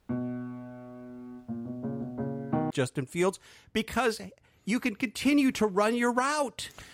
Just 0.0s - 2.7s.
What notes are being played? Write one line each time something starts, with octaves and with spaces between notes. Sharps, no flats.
B2
A#2
B2
A#2 C#3
B2
A#2 C#3
B2 D#3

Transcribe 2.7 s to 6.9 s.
Justin Fields because you can continue to run your route.